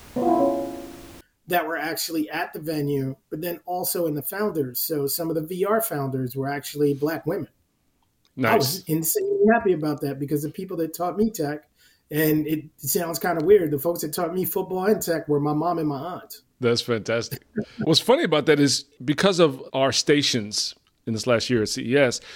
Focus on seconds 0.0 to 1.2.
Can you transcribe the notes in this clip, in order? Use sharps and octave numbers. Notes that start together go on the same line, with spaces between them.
B3
F4
E4
D4
C#4